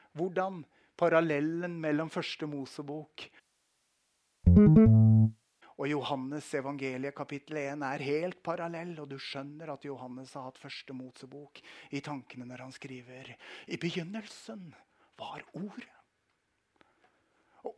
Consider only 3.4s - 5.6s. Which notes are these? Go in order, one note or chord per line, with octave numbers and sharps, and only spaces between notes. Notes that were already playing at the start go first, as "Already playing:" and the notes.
F2
G#3
D#3
A3
A2